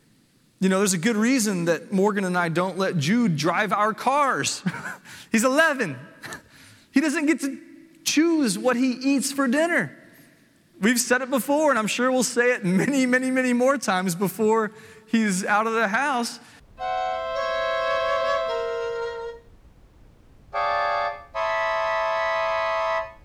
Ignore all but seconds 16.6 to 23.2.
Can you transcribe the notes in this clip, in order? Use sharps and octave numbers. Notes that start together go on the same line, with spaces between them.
C5 E5 F#5
C#5
A#4
G#4 C#5 D5 F5 G5 A5
C#5 E5 A5 B5 C6 D#6